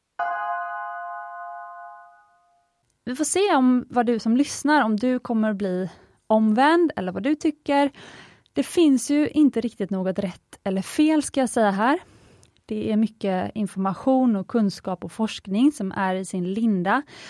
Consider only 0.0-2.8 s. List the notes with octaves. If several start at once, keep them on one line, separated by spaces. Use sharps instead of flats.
F5 G#5 C6 D#6 F#6